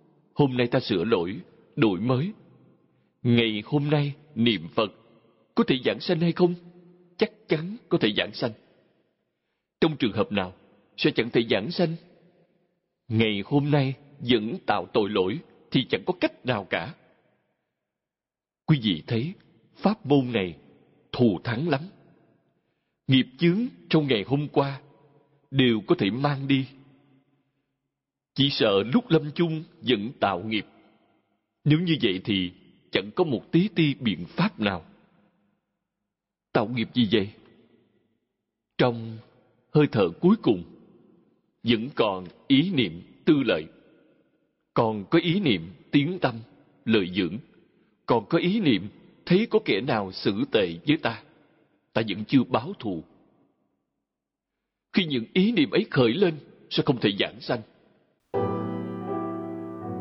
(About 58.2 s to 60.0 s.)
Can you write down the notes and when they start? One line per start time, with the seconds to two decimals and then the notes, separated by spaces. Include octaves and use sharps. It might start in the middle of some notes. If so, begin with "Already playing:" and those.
58.34 A2 F#3 B3 G4 B4
59.01 F#4
59.07 E4 G4
59.81 A2 F#3 B3 F#4